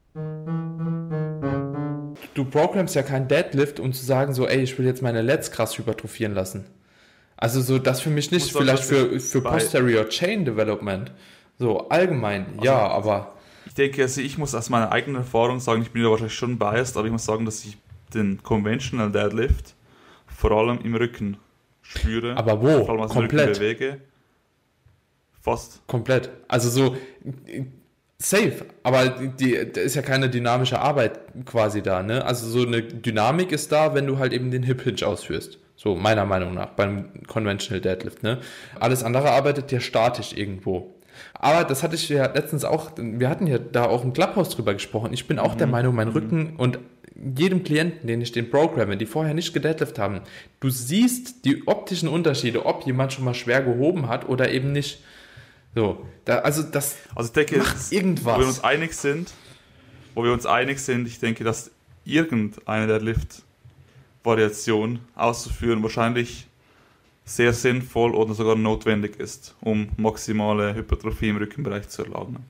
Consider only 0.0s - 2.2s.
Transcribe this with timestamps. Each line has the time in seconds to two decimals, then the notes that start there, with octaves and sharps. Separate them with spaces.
0.15 D#3
0.47 E3
0.79 E3
1.10 D#3
1.42 C#3
1.74 D3